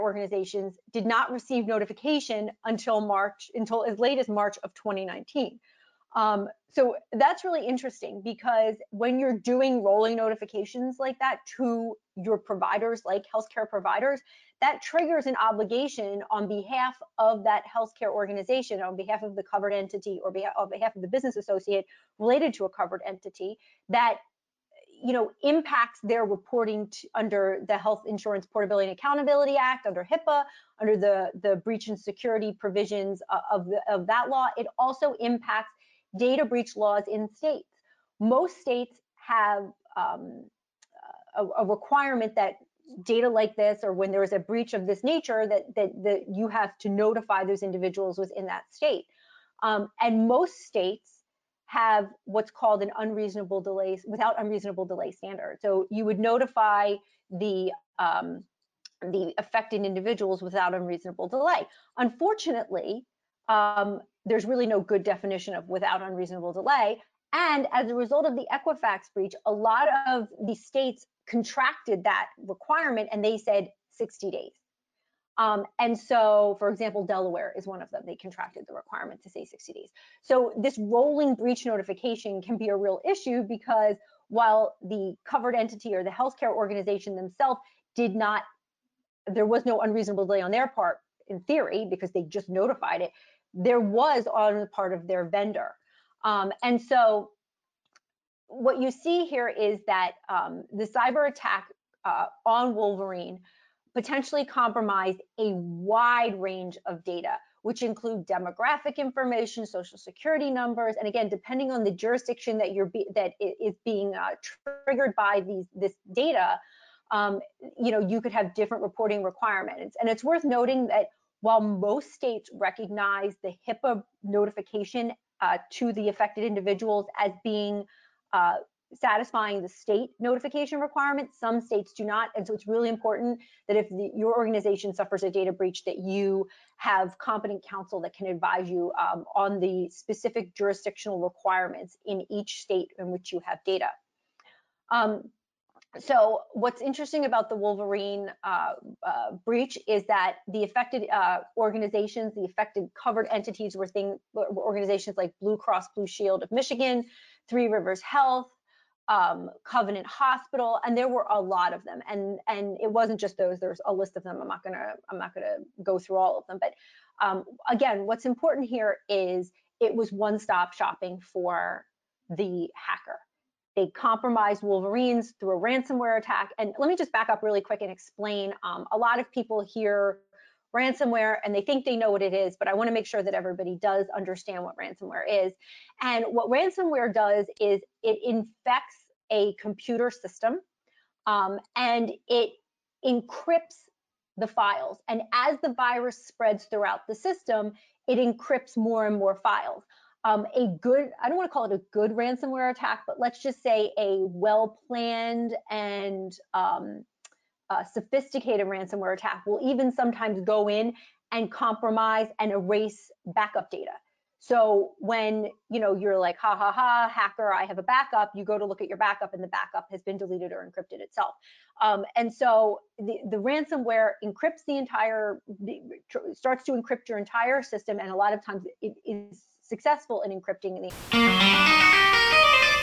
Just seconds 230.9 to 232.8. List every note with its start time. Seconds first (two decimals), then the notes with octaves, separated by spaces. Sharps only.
231.13 A#3
231.27 F#3
231.40 G3
231.53 D4
231.66 D#4
231.80 F#4
231.93 G4
232.13 A#4
232.32 D#5
232.43 D5
232.53 C5
232.62 D5